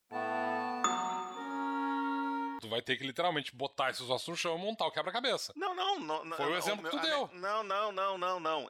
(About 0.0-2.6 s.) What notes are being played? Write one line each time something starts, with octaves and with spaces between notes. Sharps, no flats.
A2 B3 A5
F#3 D#6
C#4 A#4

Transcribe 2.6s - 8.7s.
tu vai ter que literalmente botar esses ossos no chão e montar o quebra-cabeça. Não, não, não. não Foi o exemplo que tu deu. Não, não, não, não, não.